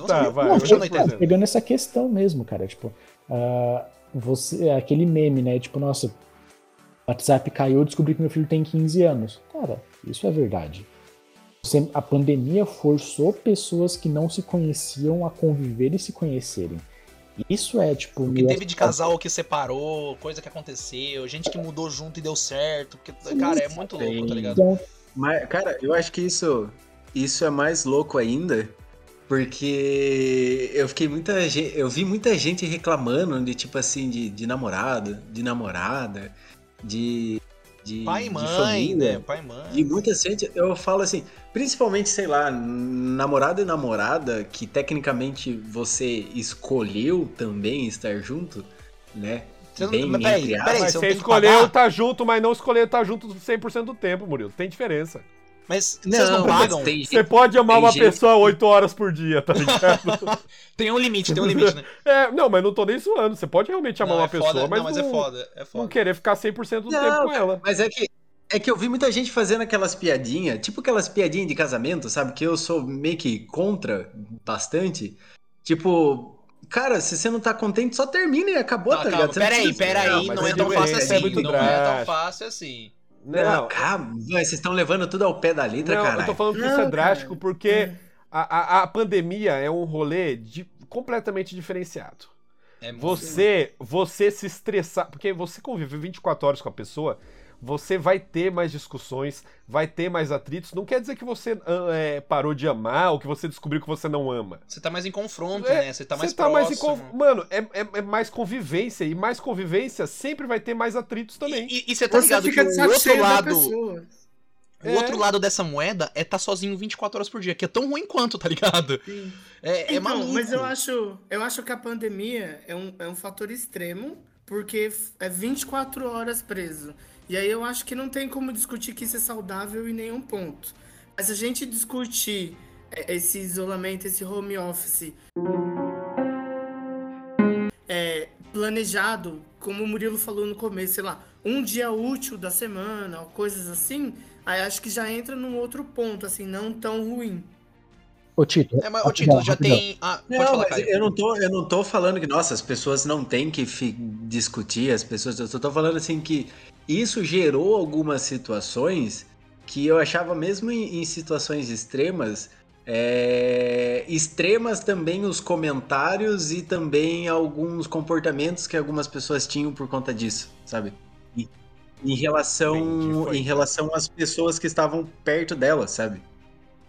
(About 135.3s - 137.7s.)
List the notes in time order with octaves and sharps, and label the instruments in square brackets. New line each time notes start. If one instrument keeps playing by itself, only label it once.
[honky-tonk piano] F3
F#3
F3
C#4
C4
G#3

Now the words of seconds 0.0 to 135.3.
Vamos tá, vai, não, pegando essa questão mesmo, cara. Tipo, uh, você, aquele meme, né? Tipo, nossa, o WhatsApp caiu, eu descobri que meu filho tem 15 anos. Cara, isso é verdade. Você, a pandemia forçou pessoas que não se conheciam a conviver e se conhecerem. Isso é, tipo. O que teve de casal que separou, coisa que aconteceu, gente que mudou junto e deu certo. Porque, cara, é muito louco, tá ligado? Mas, cara, eu acho que isso, isso é mais louco ainda. Porque eu fiquei muita gente. Eu vi muita gente reclamando de tipo assim, de, de namorado, de namorada, de de, pai e mãe, família, né? Pai e mãe. E muita gente, eu falo assim, principalmente, sei lá, namorado e namorada, que tecnicamente você escolheu também estar junto, né? Você Bem, não, peraí, peraí, mas você escolheu estar tá junto, mas não escolheu estar tá junto 100% do tempo, Murilo. Tem diferença. Mas não, vocês não pagam? Tem, você pode amar uma gente... pessoa 8 horas por dia, tá ligado? tem um limite, tem um limite, né? É, não, mas não tô nem zoando. Você pode realmente amar não, uma é pessoa, foda, mas, não, mas é não, é foda, é foda. Não querer ficar 100% do não, tempo com ela. Mas é que é que eu vi muita gente fazendo aquelas piadinhas, tipo aquelas piadinhas de casamento, sabe? Que eu sou meio que contra bastante. Tipo, cara, se você não tá contente, só termina e acabou, tá, tá ligado? Peraí, peraí, não, não é tão fácil assim. É não é tão fácil assim. Não, calma, vocês estão levando tudo ao pé da letra, cara. Eu tô falando que não, isso é drástico porque a, a, a, pandemia é um rolê de, completamente diferenciado. É você, você se estressar, porque você convive 24 horas com a pessoa, você vai ter mais discussões, vai ter mais atritos. Não quer dizer que você ah, é, parou de amar ou que você descobriu que você não ama. Você tá mais em confronto, é, né? Você tá mais você tá próximo. Mais Mano, é, é, é, mais convivência. E mais convivência sempre vai ter mais atritos também. E, e, e você tá ligado que o outro lado. O é. outro lado dessa moeda é estar tá sozinho 24 horas por dia, que é tão ruim quanto, tá ligado? Sim. É, é então, maluco. Mas eu acho, eu acho que a pandemia é um, é um fator extremo, porque é 24 horas preso. E aí eu acho que não tem como discutir que isso é saudável em nenhum ponto. Mas a gente discutir é, esse isolamento, esse home office